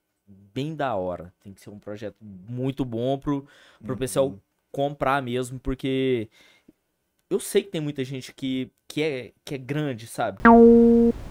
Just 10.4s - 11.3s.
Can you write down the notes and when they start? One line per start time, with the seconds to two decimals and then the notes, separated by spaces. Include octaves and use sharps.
10.45 A#3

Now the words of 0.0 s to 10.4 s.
bem da hora. Tem que ser um projeto muito bom pro, pro pessoal comprar mesmo, porque eu sei que tem muita gente que, que, é, que é grande, sabe?